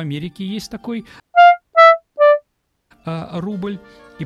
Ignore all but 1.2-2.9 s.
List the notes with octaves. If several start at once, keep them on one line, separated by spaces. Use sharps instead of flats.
F5
E5
D5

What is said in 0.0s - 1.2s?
Америке есть такой